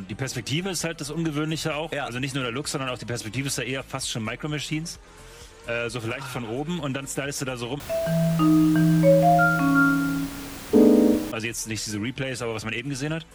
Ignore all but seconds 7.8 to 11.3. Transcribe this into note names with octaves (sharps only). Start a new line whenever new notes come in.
E5
E3
D#4
E3
C#5
F5
F6
C#4
F6
A3 B3 D4 D#4 G#4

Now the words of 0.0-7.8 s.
Die Perspektive ist halt das Ungewöhnliche auch. Ja. Also nicht nur der Look, sondern auch die Perspektive ist ja eher fast schon Micro Machines. Äh, so vielleicht von oben und dann stylst du da so rum.